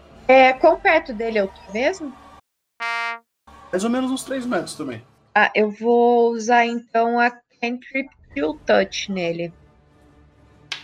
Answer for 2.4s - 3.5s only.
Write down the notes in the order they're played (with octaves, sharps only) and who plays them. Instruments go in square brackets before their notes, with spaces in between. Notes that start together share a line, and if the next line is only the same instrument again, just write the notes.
[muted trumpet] A#3